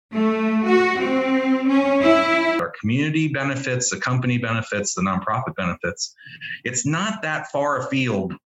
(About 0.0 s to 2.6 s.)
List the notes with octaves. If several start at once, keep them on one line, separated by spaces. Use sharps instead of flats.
A3
F#4
C4
C#4
E4